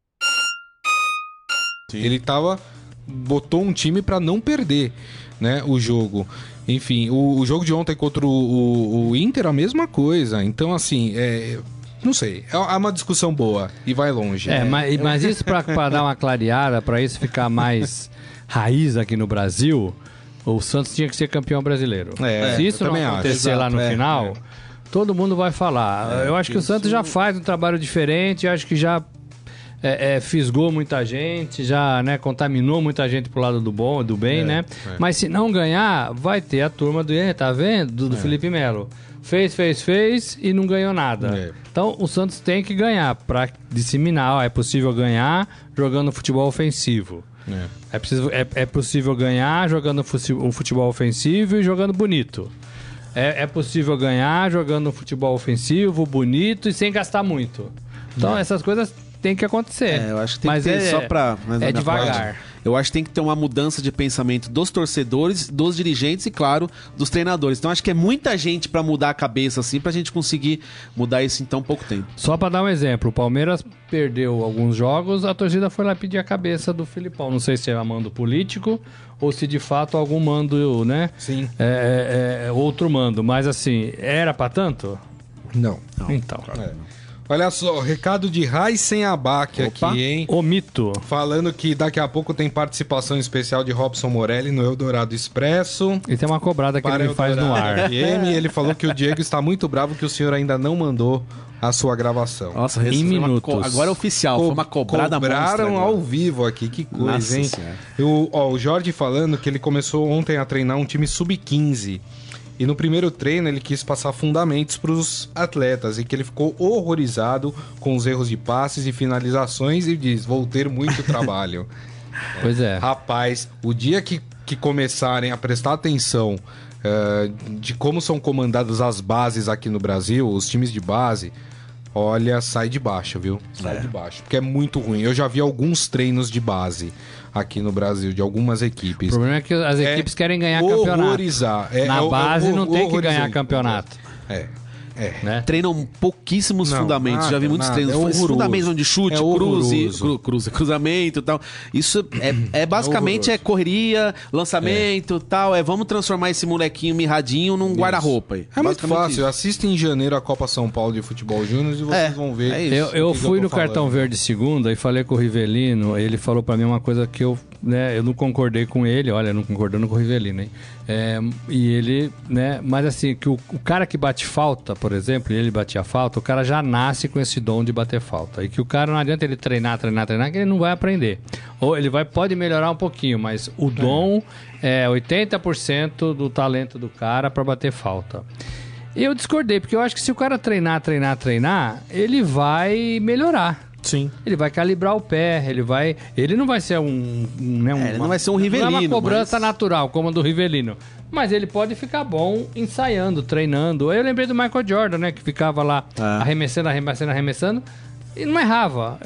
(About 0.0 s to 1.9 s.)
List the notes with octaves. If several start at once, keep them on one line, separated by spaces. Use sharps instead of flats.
F6
D#6
F6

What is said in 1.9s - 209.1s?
Sim. Ele tava. Botou um time pra não perder, né? O jogo. Enfim, o, o jogo de ontem contra o, o- o Inter, a mesma coisa. Então, assim, é. Não sei. É é uma discussão boa e vai longe. É, mas, mas isso pra, pra dar uma clareada, pra isso ficar mais raiz aqui no Brasil, o Santos tinha que ser campeão brasileiro. É, Se isso não acho. acontecer lá no é, final, todo mundo vai falar. eu acho que o Santos já faz um trabalho diferente, eu acho que já é, é, fisgou muita gente, já né, contaminou muita gente pro lado do bom, do bem, É, né? é. Mas se não ganhar, vai ter a turma do, "É, tá vendo? Do, do Felipe Melo. Fez, fez, fez e não ganhou nada. É. Então o Santos tem que ganhar para disseminar. Ó, é possível ganhar jogando futebol ofensivo. É. É, preciso, é, é possível ganhar jogando um futebol ofensivo e jogando bonito. É, é possível ganhar jogando um futebol ofensivo, bonito e sem gastar muito. Então essas coisas têm que acontecer. É, eu acho que tem Mas que ter, é, só pra... É devagar. parte, Eu acho que tem que ter uma mudança de pensamento dos torcedores, dos dirigentes e, claro, dos treinadores. Então, acho que é muita gente pra mudar a cabeça, assim, pra gente conseguir mudar isso em tão pouco tempo. Só pra dar um exemplo, o Palmeiras perdeu alguns jogos, a torcida foi lá pedir a cabeça do Filipão. Não sei se é mando político ou se de fato algum mando, né? Sim. É, é, é outro mando, mas assim, era pra tanto? Não. Então. É. Olha só, recado de Raíssen Abac Opa. aqui, hein? O mito. Falando que daqui a pouco tem participação especial de Robson Morelli no Eldorado Expresso. E tem uma cobrada que ele faz no ar. FM, ele falou que o Diego está muito bravo que o senhor ainda não mandou a sua gravação. Nossa, Em uma minutos. co- Agora é oficial, foi uma cobrada Cobraram ao vivo aqui, que coisa, Nossa hein? Eu, ó, o Jorge falando que ele começou ontem a treinar um time sub-15. E no primeiro treino ele quis passar fundamentos para os atletas e que ele ficou horrorizado com os erros de passes e finalizações e diz: Vou ter muito trabalho. Pois é. Rapaz, o dia que, que começarem a prestar atenção eh, de como são comandadas as bases aqui no Brasil, os times de base, olha, sai de baixo, viu? Sai de baixo. Porque é muito ruim. Eu já vi alguns treinos de base aqui no Brasil, de algumas O equipes. problema é que as É equipes querem ganhar campeonato. horrorizar. É- Na é o- é o base não tem que ganhar campeonato. É. É. Né? Treinam pouquíssimos Não, fundamentos. Já vi nada, muitos nada. treinos. É fundamentos de chute, É cruze, cru, cruze, cruzamento e tal. Isso é, é basicamente é, horroroso. correria, lançamento e tal. É vamos transformar esse molequinho mirradinho num guarda-roupa. É muito fácil. isso. Assista em janeiro a Copa São Paulo de Futebol Júnior e vocês É, vão ver. é isso. Eu, eu fui tô no cartão verde segunda e falei com o Rivelino. Ele falou pra mim uma coisa que eu, né, eu não concordei com ele. Olha, não concordando com o Rivelino, hein? É, e ele, né, mas assim, que o, o cara que bate falta, por exemplo, e ele batia falta, o cara já nasce com esse dom de bater falta. E que o cara não adianta ele treinar, treinar, treinar, que ele não vai aprender. Ou ele vai, pode melhorar um pouquinho, mas o dom é 80% do talento do cara pra bater falta. Eu discordei, porque eu acho que se o cara treinar, treinar, treinar, ele vai melhorar. Sim. Ele vai calibrar o pé, ele vai. Ele não vai ser um. um, né, É, ele não vai ser um Rivelino, Não é uma cobrança mas- natural, como a do Rivelino. Mas ele pode ficar bom ensaiando, treinando. Eu lembrei do Michael Jordan, né? Que ficava lá É. arremessando, arremessando, arremessando. E não errava.